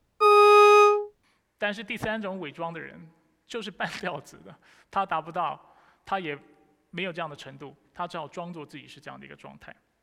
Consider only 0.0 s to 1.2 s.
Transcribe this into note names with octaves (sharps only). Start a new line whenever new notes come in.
G#4 D#6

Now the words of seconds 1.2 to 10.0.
但是第三种伪装的人就是半吊子的，他达不到。他也没有这样的程度，他只好装作自己是这样的一个状态，